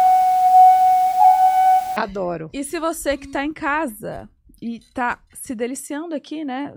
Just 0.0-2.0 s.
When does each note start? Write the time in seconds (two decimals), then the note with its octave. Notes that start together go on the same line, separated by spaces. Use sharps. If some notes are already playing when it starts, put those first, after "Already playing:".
Already playing: F#5
0.53 F#5
1.20 G#5
1.24 F#5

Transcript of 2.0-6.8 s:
Adoro. E se você que tá em casa e tá se deliciando aqui, né?